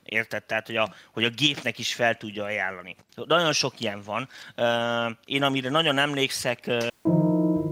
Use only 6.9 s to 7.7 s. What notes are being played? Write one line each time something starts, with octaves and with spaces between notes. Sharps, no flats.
D#3 F3 D#4 E4